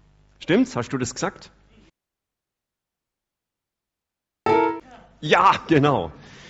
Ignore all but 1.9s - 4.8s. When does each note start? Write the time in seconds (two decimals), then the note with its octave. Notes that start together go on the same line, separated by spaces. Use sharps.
4.46 A4
4.49 E4
4.52 A#4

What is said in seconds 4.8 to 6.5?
Ja, genau.